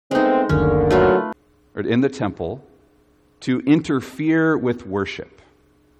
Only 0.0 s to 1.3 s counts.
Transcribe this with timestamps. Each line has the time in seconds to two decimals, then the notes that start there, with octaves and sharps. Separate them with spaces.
0.11 G#3 A3 B3 C4 D#4
0.49 F#1 D2 D3 D#3 A#3 C#4
0.91 F#3 A3 F4 B4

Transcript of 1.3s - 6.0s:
or in the temple to interfere with worship.